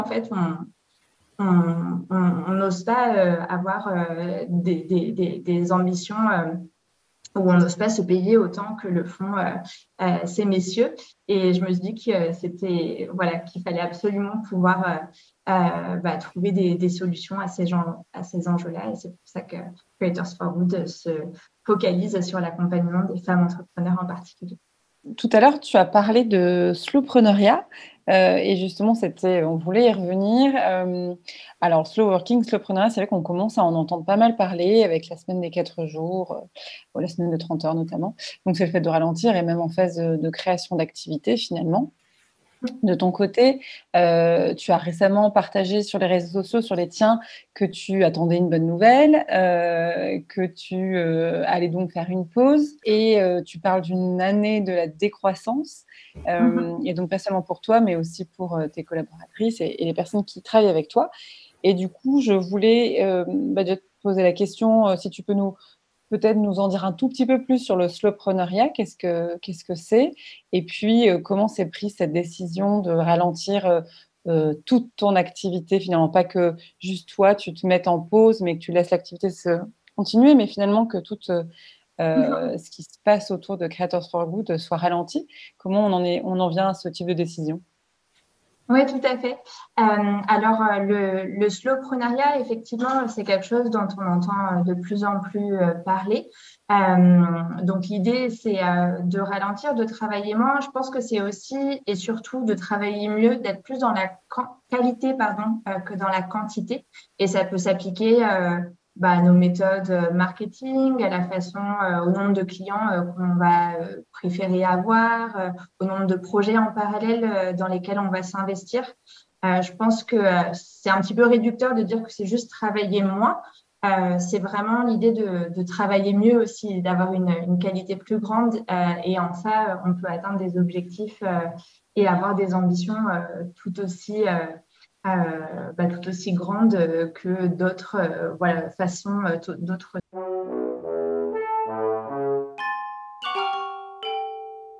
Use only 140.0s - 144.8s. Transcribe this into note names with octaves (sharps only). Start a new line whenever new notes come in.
F#3
B1
E2
A4
A2
C#3
G#5 C6 A6
F#5 C#6 D6 F#6 F7 F#7
G4 G5 A#5 C#6 F6
C#6
A4 G5